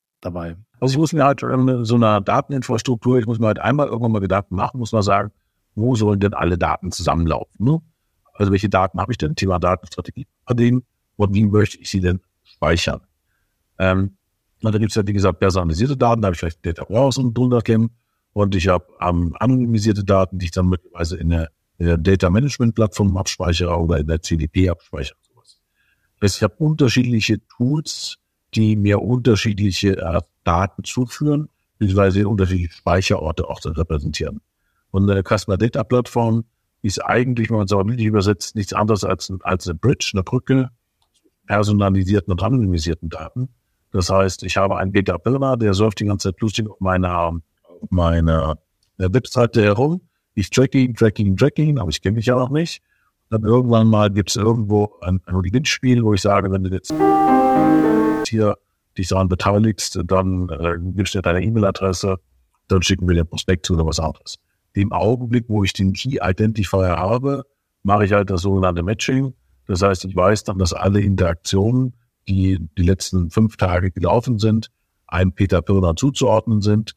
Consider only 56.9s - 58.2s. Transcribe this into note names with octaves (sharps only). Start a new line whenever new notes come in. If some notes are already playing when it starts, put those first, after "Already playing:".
Already playing: D#3
G4
C4
D#3
A3